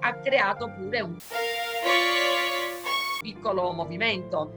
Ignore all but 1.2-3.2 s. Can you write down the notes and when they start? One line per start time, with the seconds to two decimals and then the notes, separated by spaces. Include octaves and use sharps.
1.31 A#4 F5
1.84 F4 C#5 D5 C#6 B6
2.85 C#6